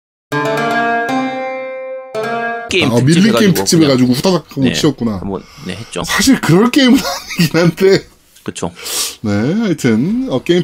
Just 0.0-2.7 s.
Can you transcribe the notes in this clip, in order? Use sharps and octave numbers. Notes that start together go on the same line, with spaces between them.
D3
A3
A#3
A#3
C4
A3
A#3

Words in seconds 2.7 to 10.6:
게임 어, 특집 밀린 게임 특집 해가지고 후다닥 네. 치웠구나. 한번 네 했죠. 사실 그럴 게임은 아니긴 한데. 그렇죠. 네, 하여튼, 어, Game